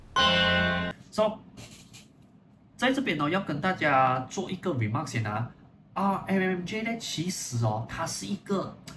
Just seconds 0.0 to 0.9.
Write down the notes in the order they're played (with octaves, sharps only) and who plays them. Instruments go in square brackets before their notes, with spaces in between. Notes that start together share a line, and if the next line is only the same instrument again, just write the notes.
[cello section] F2 G#3 [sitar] A3 C4 [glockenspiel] C6 [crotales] F#6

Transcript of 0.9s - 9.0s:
So 在这边呢，要跟大家做一个 remark 先啊。RMMJ 呢，其实哦，它是一个